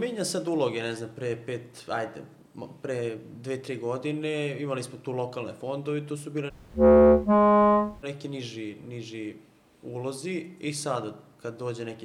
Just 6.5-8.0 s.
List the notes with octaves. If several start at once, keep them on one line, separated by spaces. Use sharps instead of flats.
D2
G#3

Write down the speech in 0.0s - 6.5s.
menja sad uloge, ne znam, pre pet, ajde, pre dve, tri godine imali smo tu lokalne fondove i to su bile